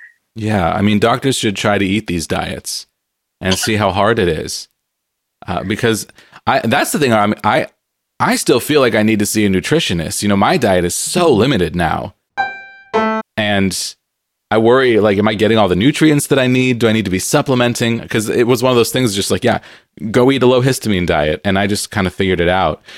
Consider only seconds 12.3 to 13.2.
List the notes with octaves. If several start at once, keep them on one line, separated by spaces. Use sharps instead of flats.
G5
A3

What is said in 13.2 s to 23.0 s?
and I worry like, am I getting all the nutrients that I need? Do I need to be supplementing? Because it was one of those things, just like, yeah, go eat a low histamine diet, and I just kind of figured it out.